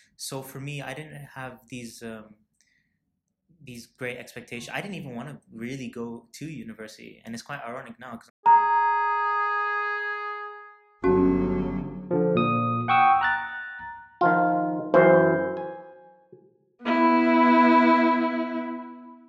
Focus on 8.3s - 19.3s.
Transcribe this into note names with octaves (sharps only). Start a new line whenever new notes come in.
G#4 A#5
G1 F#3 C#4 F#4 A5
D3 F3
A#2 D#6
F#5 G5 C#6 D#6 E6
A#5 F#6 A6
D#3 F3 F4
F#2 E3 C5
G#5
B3 E4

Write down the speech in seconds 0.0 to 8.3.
So for me, I didn't have these um, these great expectations. I didn't even want to really go to university, and it's quite ironic now because